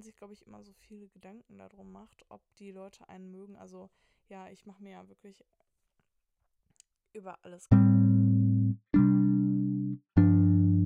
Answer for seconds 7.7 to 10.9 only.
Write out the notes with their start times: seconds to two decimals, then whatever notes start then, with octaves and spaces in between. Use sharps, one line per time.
7.72 A2 G3 C4
8.94 C3 G3 D4
10.17 G2 F3 D4